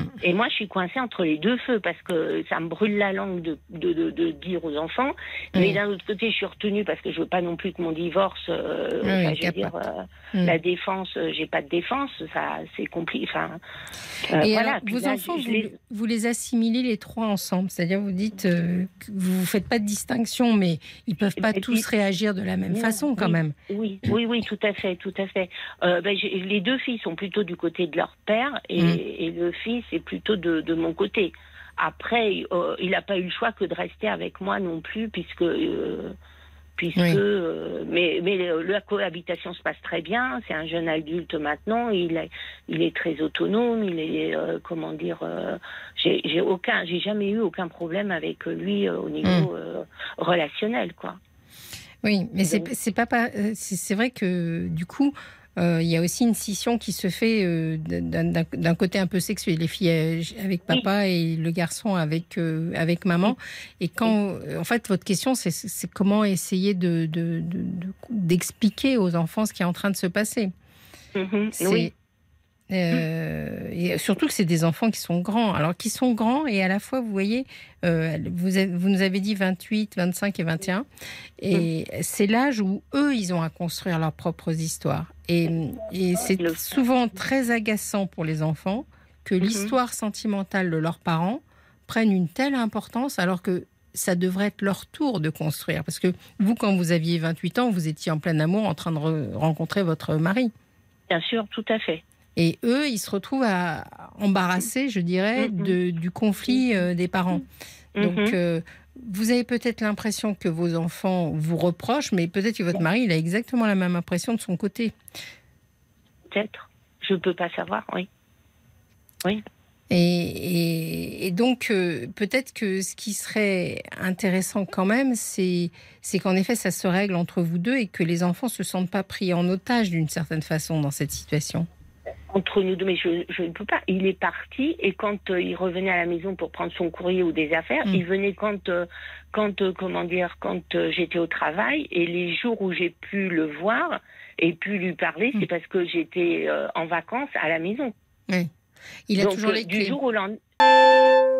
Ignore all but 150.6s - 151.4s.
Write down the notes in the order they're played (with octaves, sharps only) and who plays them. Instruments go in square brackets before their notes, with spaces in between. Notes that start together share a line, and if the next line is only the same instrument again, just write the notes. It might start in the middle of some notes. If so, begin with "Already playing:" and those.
Already playing: [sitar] C4 [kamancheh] A5